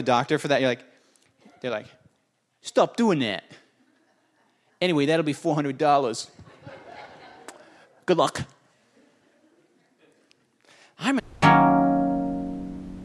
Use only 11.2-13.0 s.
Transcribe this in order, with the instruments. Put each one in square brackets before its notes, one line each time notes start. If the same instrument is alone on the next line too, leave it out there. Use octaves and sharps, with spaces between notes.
[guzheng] D#3 F#3 A#3 C#4 A#4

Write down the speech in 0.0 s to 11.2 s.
doctor for that, you're like, they're like, stop doing that. Anyway, that'll be $400. Good luck. I'm